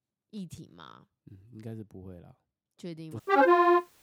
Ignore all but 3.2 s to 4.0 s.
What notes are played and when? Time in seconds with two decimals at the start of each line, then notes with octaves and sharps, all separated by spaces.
3.29 G4
3.35 C#4
3.41 C5
3.46 F4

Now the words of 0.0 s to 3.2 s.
议题吗？嗯，应该是不会啦。确定吗？